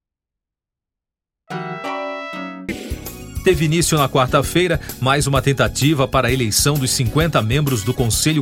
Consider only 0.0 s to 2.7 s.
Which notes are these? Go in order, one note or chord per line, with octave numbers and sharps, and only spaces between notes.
D#3 F3 G3 A#3 F#4 E5 F#5
C#4 F#4 D5 G5 A#5 B5
F#3 A#3 C#4 D#4